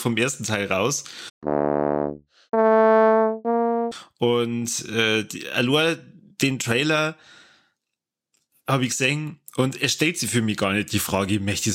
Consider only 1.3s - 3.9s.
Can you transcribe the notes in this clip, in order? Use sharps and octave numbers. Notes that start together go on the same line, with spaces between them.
D2
A3
A#3